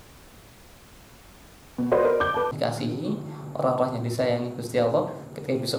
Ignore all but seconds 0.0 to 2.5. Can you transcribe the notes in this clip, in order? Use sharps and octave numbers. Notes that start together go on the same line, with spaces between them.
B2
F#4 B4 C5 D5 D#5
A#4
D6 G6
B4 A5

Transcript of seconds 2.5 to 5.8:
dikasihi orang-orang yang disayangi Gusti Allah. Ketika bisa